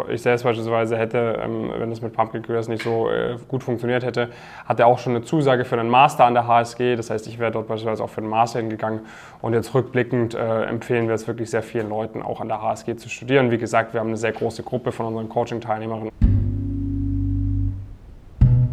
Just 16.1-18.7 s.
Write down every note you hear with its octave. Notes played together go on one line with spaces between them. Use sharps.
G1 C#4
B2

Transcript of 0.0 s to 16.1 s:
ich selbst beispielsweise hätte, ähm, wenn es mit Pumpkin Careers nicht so äh, gut funktioniert hätte, hatte auch schon eine Zusage für einen Master an der HSG. Das heißt, ich wäre dort beispielsweise auch für den Master hingegangen. Und jetzt rückblickend äh, empfehlen wir es wirklich sehr vielen Leuten, auch an der HSG zu studieren. Wie gesagt, wir haben eine sehr große Gruppe von unseren Coaching-Teilnehmerinnen